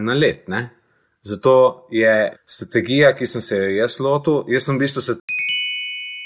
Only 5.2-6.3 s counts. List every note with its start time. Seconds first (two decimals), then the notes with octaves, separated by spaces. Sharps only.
5.29 D#7
5.39 C#7
5.49 F#7